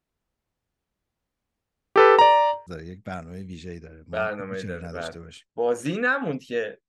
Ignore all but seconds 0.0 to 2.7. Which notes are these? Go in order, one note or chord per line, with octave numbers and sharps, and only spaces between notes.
G4 A4 B4
D5 A#5